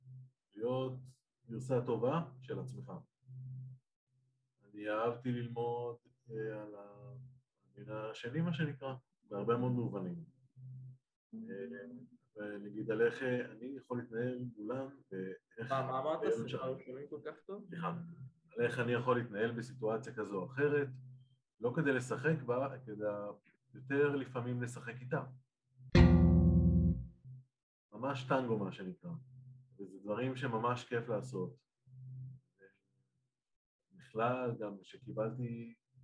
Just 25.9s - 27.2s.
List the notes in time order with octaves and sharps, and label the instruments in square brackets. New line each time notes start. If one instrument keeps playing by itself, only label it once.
[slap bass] B1 E2 F3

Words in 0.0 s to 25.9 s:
להיות גרסה טובה של עצמך. אני אהבתי ללמוד אה, על המין השני, מה שנקרא, בהרבה מאוד מובנים. ונגיד על איך אני יכול להתנהל מולם ואיך... מה אמרת? סליחה, לא שומעים כל כך טוב? סליחה. על איך אני יכול להתנהל בסיטואציה כזו או אחרת, לא כדי לשחק בה, כדי יותר לפעמים לשחק איתה.